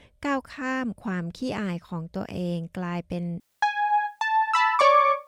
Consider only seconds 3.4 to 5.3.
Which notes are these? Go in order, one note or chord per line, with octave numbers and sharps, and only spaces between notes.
G#5
A5
A5 B5 E6
C#5 D5 C#6 D6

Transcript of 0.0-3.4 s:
ก้าวข้ามความขี้อายของตัวเอง กลายเป็น